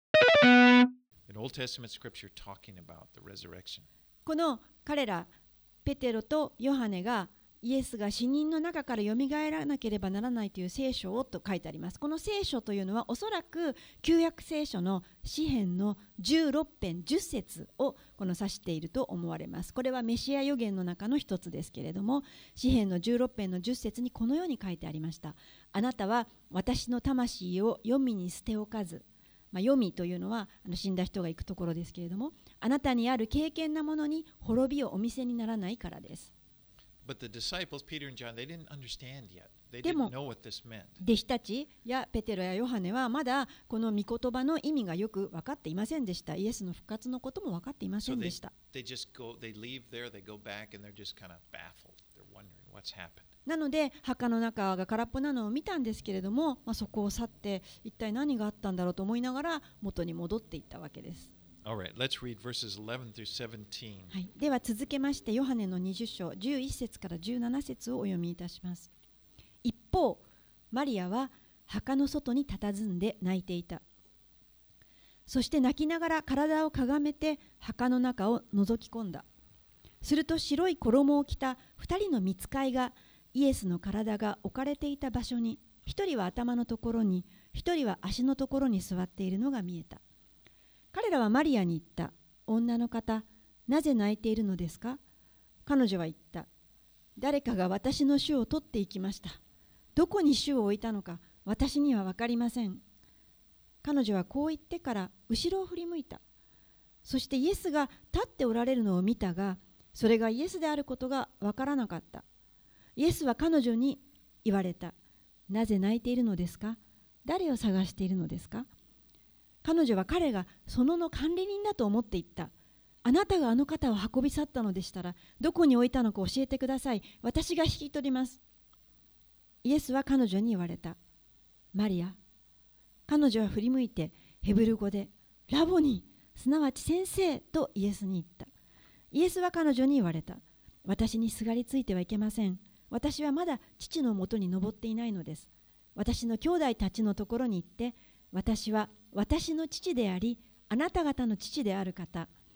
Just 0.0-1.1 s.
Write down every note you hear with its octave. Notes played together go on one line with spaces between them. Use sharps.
D#5
B4
E5
D5
B3